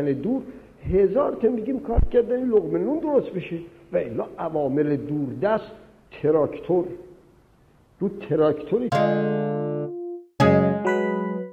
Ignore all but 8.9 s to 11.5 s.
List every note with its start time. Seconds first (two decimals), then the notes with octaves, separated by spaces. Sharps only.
8.92 D3 G#3 F4
10.40 F#2 C#3 G#3 G#4
10.85 F#3 B4 B5